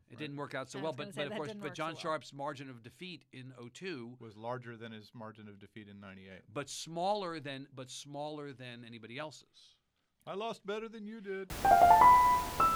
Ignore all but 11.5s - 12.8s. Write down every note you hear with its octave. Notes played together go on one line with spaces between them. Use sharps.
G5
F5
F5
A5
B5
E6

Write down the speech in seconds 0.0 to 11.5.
It didn't work out so well, but, but of course, but John so well. Sharp's margin of defeat in 02 was larger than his margin of defeat in '98. but smaller than but smaller than anybody else's. I lost better than you did.